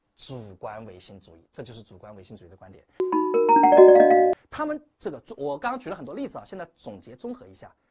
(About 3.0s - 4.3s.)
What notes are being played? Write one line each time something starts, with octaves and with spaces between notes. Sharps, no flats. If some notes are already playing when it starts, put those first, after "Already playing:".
Already playing: F#4
D#4 B5
A#4
A#5
D4
F#5
D5
F#4 D#5
D5
F5
D4 D#5
F5